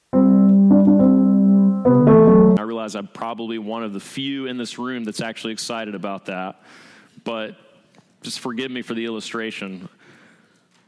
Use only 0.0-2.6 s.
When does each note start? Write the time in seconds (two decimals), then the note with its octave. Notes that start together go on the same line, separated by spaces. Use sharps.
0.13 G3 C4
0.71 D4
0.87 D4
0.99 C4
1.85 C3 B3
2.00 D3
2.07 A3
2.14 E3
2.27 F#3 A3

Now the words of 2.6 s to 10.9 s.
I realize I'm probably one of the few in this room that's actually excited about that. But just forgive me for the illustration.